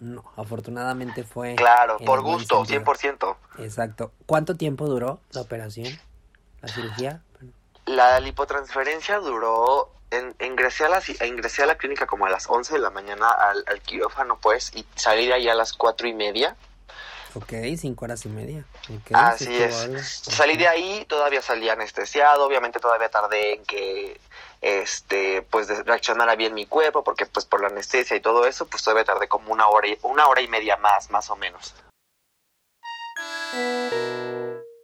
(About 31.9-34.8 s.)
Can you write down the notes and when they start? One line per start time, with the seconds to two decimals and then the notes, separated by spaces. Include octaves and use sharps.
32.84 A#5
33.16 D4 E4 G#6
33.53 B3 B6
33.92 B2 A#4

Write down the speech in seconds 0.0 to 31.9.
No, afortunadamente fue... Claro, por gusto, sentido. 100%. Exacto. ¿Cuánto tiempo duró la operación? ¿La cirugía? La lipotransferencia duró, en, ingresé, a la, ingresé a la clínica como a las 11 de la mañana al, al quirófano, pues, y salí de ahí a las cuatro y media. Ok, cinco horas y media. Así es. Salí de ahí, todavía salí anestesiado, obviamente todavía tardé en que este pues reaccionara bien mi cuerpo porque pues por la anestesia y todo eso pues todavía tardé como una hora y, una hora y media más más o menos